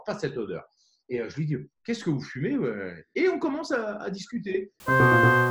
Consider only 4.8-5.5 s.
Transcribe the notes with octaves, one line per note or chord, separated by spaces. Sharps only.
C3 C5
B2
A#2
B2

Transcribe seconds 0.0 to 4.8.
pas cette odeur. Et je lui dis, qu'est-ce que vous fumez Et on commence à discuter.